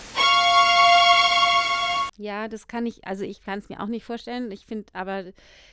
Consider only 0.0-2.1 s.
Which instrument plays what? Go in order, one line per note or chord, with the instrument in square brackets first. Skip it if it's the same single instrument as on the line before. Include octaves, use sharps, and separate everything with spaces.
[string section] F5 C#6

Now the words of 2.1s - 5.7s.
Ja, das kann ich, also ich kann es mir auch nicht vorstellen. Ich finde aber,